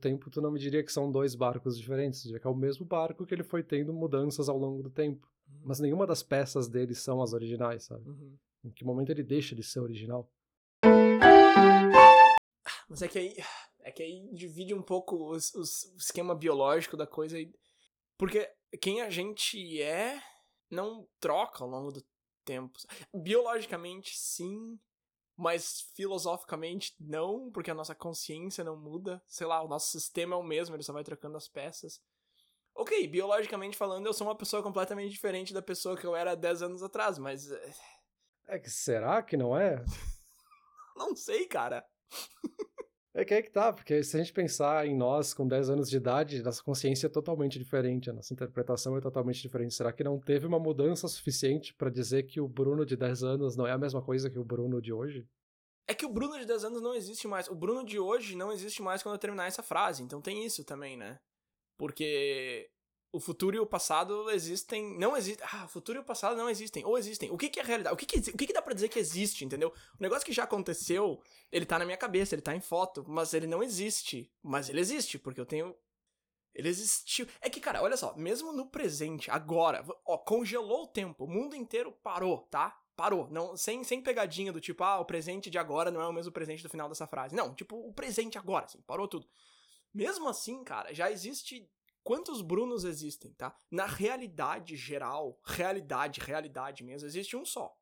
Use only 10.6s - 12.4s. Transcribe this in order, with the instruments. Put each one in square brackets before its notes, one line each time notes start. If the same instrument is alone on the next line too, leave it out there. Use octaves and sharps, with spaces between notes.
[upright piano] A3 B4
[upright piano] E4 F#5 G#6 [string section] G4
[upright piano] G3
[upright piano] C5 C#6 [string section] A5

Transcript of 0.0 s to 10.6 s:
tempo, tu não me diria que são dois barcos diferentes, diria que é o mesmo barco que ele foi tendo mudanças ao longo do tempo. Uhum. Mas nenhuma das peças dele são as originais, sabe? Uhum. Em que momento ele deixa de ser original?